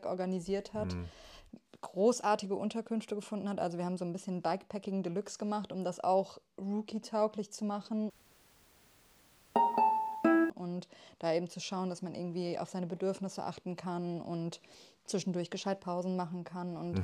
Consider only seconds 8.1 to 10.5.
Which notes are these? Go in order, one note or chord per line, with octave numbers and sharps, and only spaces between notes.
A#5
A5
E4